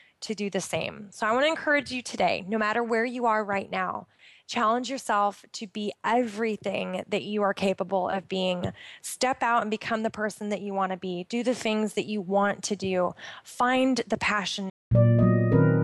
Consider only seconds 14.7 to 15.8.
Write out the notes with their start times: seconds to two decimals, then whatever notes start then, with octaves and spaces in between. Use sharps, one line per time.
14.91 A#2 F#3 D5
15.19 F#3 B3 D#5
15.52 D#3 C4 C#4 A#4 B4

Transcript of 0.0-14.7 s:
to do the same. So I want to encourage you today, no matter where you are right now, Challenge yourself to be everything that you are capable of being. Step out and become the person that you want to be. Do the things that you want to do. Find the passion